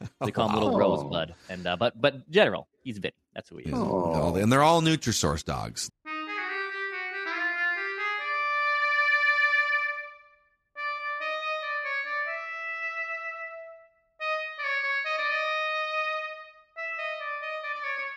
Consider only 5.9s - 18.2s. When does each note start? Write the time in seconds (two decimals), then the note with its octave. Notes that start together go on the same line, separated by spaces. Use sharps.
6.06 D#4
6.28 G#4
6.38 F#4
6.49 G4
6.71 G4
6.92 F#4
7.12 G4
7.26 E4
7.34 F4
7.55 F4
7.77 G4
7.98 G#4
8.20 D5
10.77 D5
10.98 D5
11.21 D#5
11.41 D#5
11.63 D5
11.85 C#5
12.05 D5
12.27 E5
14.21 D#5
14.59 D5
14.64 C#5
14.84 C#5
15.05 D#5
15.18 D5
15.31 D#5
16.77 E5
16.98 D#5
17.20 D5
17.42 D#5
17.63 D5
17.75 D5
17.84 C#5
17.98 C#5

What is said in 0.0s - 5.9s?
We call him Little Oh. Rosebud. And uh, but but general, he's Vinny. That's who he is. Oh. and they're all Nutrisource dogs.